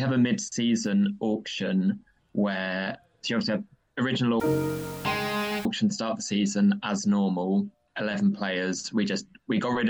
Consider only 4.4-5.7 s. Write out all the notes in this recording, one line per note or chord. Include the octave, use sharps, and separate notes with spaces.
F#1 D#4 A#4
G#3 G5 C6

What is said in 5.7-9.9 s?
auction start the season as normal, 11 players. We just we got rid